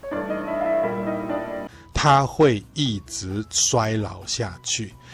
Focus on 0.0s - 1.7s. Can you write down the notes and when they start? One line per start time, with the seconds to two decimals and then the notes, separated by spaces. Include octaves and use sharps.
0.03 C#5
0.11 G2 E3 A3 D4 D5
0.29 D#4 D#5
0.47 E4 E5
0.61 F5
0.65 E4 E5
0.83 A#2 G3 A#3 E4 E5
1.06 D#4 D#5
1.29 D4 D5